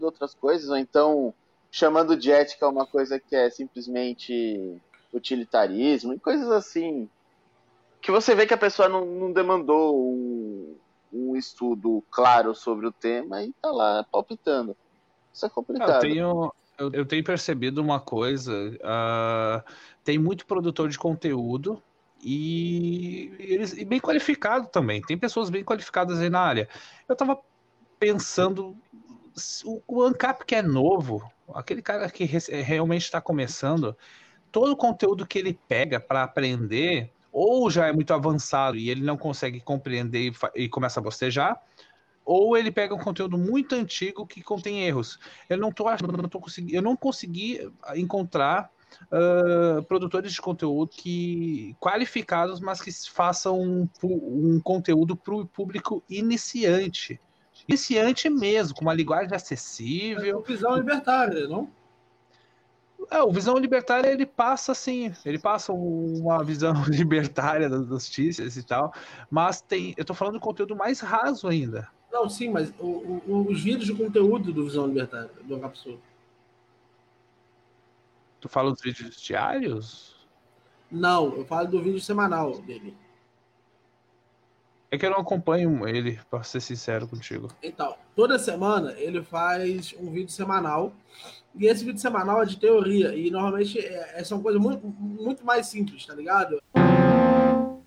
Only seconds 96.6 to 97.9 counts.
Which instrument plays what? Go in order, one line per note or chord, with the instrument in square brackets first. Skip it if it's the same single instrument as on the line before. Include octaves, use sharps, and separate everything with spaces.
[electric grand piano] E2 F3 [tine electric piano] C#3 F#3 [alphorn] C4
[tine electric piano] A#3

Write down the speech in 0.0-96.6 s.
outras coisas, ou então chamando de ética uma coisa que é simplesmente utilitarismo e coisas assim. Que você vê que a pessoa não, não demandou um, um estudo claro sobre o tema e tá lá palpitando. Isso é complicado. Eu tenho, eu, eu tenho percebido uma coisa: uh, tem muito produtor de conteúdo e, eles, e bem qualificado também. Tem pessoas bem qualificadas aí na área. Eu tava pensando, o, ANCAP que é novo, aquele cara que realmente está começando, todo o conteúdo que ele pega para aprender, ou já é muito avançado e ele não consegue compreender e, e começa a bostejar, ou ele pega um conteúdo muito antigo que contém erros. Eu não tô achando, não tô conseguindo, eu não consegui encontrar uh, produtores de conteúdo que qualificados, mas que façam um, um conteúdo para o público iniciante. Iniciante mesmo, com uma linguagem acessível. É visão libertária, não? É, o Visão Libertária ele passa assim, ele passa uma visão libertária das notícias e tal, mas tem, eu tô falando do conteúdo mais raso ainda. Não, sim, mas o, o, os vídeos de conteúdo do Visão Libertária, do Capsule. Tu fala dos vídeos diários? Não, eu falo do vídeo semanal dele. É que eu não acompanho ele, pra ser sincero contigo. Então, toda semana ele faz um vídeo semanal. E esse vídeo semanal é de teoria. E normalmente é, é são coisas muito, muito mais simples, tá ligado?